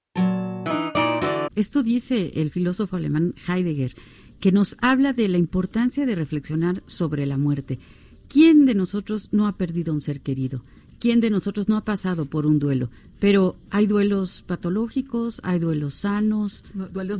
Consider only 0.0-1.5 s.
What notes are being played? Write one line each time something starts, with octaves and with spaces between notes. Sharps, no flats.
A#2 F#3 A5
E3 D#4
A#2 D#4 E4 D5
D3 E3 F#4 D5